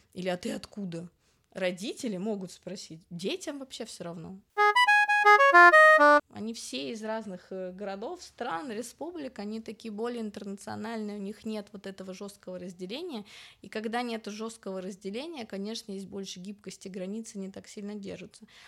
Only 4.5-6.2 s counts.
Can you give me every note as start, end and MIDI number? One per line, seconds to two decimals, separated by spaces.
4.58 4.70 68
4.76 4.84 83
4.87 5.04 80
5.09 5.23 80
5.25 5.36 68
5.39 5.50 73
5.53 5.69 65
5.73 5.97 75
5.99 6.17 62